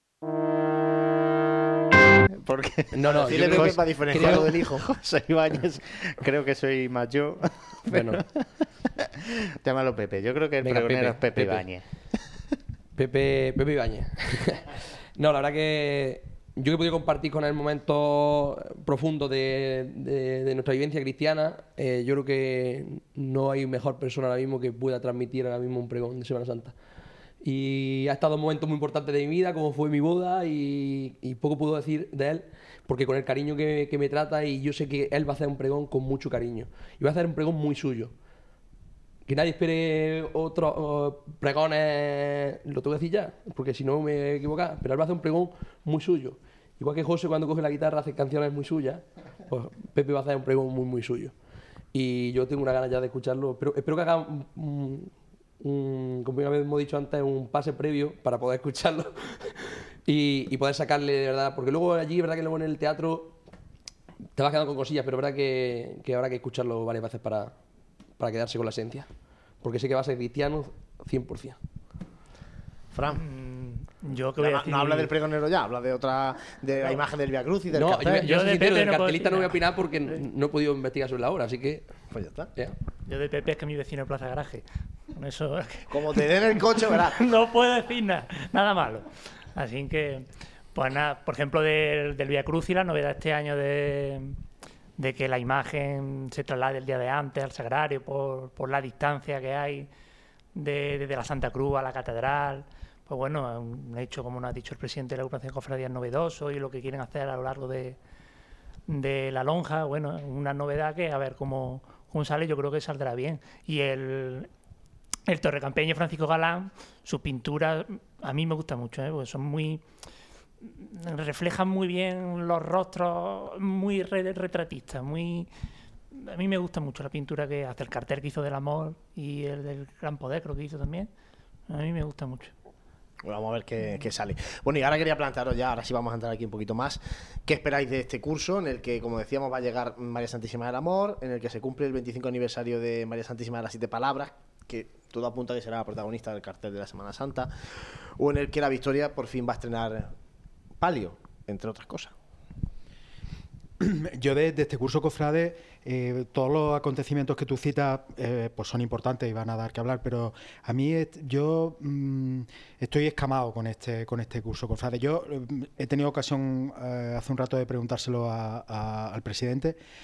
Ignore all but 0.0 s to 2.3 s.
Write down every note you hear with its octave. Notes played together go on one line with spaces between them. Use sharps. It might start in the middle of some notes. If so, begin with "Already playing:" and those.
D#3 E4
G2 C4 G4 C5